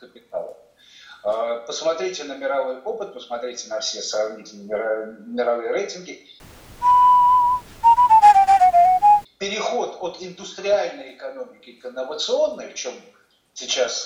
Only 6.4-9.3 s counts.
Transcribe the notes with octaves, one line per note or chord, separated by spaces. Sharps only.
B5
A#5
B5
A5
G#5
G5
G5
F#5
F5
F#5
G#5